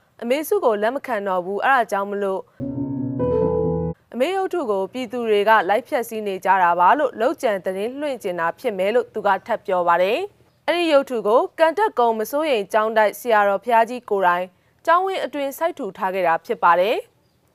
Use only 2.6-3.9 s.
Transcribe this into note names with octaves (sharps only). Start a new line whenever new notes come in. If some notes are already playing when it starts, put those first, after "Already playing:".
Already playing: C#2 B2 C#5
C#2
B2
E2 B4
A4
E3 B4
A4
E2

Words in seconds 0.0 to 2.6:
အမေစုကိုလက်မခံတော့ဘူးအဲ့ဒါကြောင့်မလို့